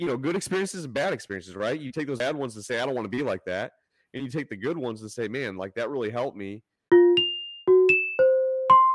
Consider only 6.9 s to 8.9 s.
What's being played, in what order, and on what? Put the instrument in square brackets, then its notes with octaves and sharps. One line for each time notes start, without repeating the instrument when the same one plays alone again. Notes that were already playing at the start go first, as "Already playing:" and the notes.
[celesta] F4
F7
F#4
E7
C5
C6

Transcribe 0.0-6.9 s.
you know, good experiences and bad experiences, right? You take those bad ones and say, I don't want to be like that and you take the good ones and say, man, like that really helped me.